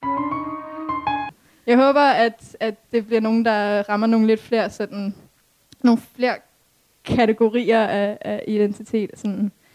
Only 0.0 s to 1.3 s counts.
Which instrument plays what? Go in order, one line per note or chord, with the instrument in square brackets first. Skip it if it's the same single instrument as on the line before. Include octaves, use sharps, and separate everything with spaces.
[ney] C#4 [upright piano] B5
[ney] D4 [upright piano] C6
[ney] D#4 [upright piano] C#6
[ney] D4 [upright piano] C6
[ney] D4 [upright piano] G#5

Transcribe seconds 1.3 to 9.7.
jeg håber at, at det bliver nogen, der rammer nogle lidt flere, sådan, nogle flere kategorier af, af identitet. Sådan,